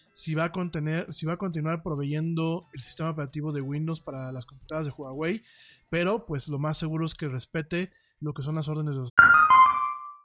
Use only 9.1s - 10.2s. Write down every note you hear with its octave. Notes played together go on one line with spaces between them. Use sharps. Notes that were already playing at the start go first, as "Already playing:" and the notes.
F6
D#6
C6
D6